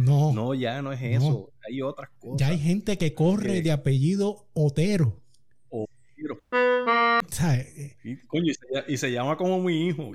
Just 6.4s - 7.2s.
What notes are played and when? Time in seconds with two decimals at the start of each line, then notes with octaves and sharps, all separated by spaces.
6.53 B3
6.87 A#3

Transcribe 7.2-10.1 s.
O sea, eh, Y, coño, y se, lla- y se llama como mi hijo.